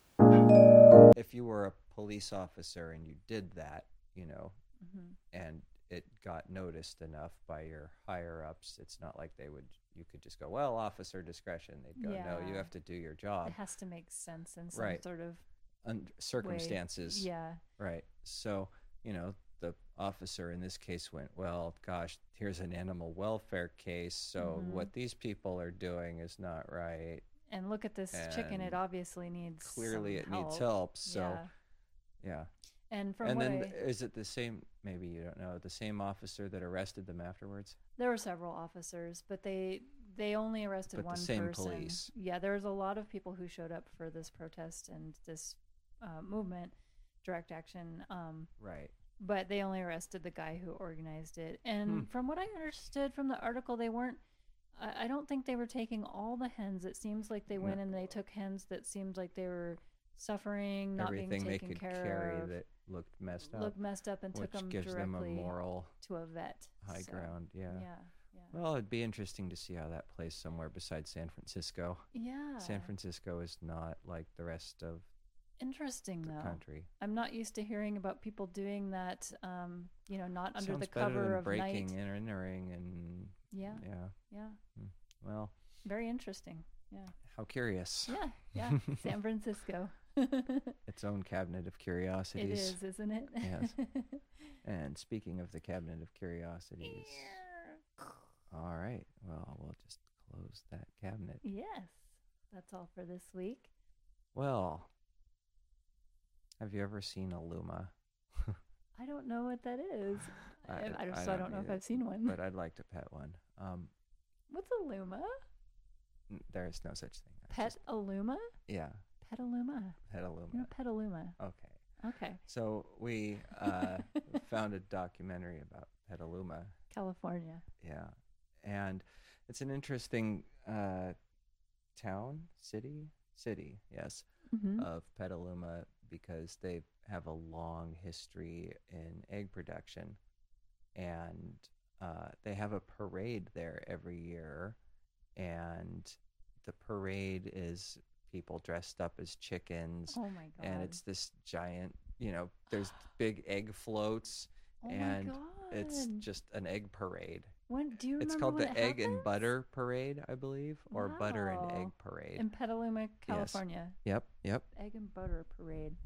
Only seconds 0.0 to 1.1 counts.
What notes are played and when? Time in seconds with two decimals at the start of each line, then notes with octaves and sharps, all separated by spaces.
0.19 A#2 G#3 D4 F4
0.49 D#5
0.55 D5
0.91 A#2 G#3 D4 F4 A#4